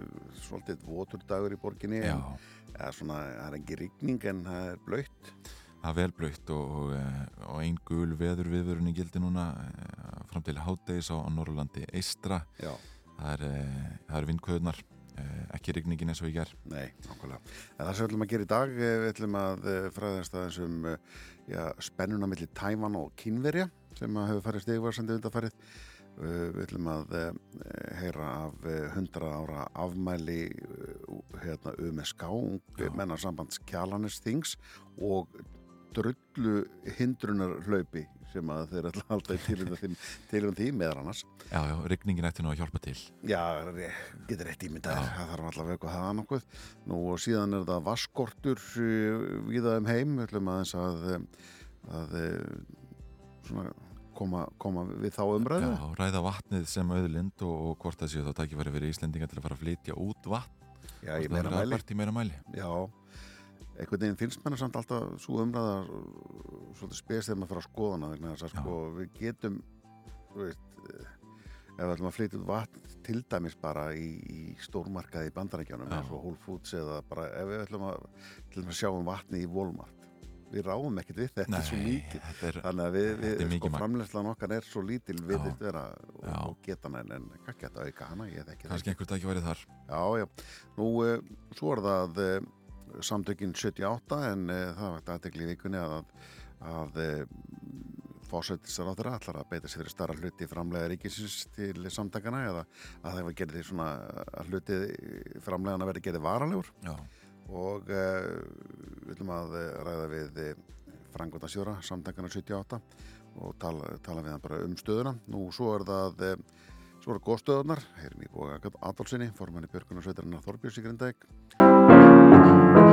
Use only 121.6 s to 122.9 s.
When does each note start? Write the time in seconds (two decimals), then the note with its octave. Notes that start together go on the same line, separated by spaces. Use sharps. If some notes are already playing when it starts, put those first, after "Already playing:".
Already playing: G3 C4 E4
121.88 C#3 F3 A#3 C#4
122.32 F#2 D3 F3
122.75 E3 G#3